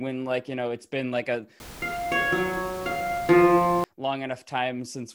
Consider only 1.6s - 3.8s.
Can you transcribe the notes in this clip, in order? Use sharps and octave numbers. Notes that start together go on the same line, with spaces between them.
F5
C#5
F#3
F5
F3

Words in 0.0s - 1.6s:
when like, you know, it's been like a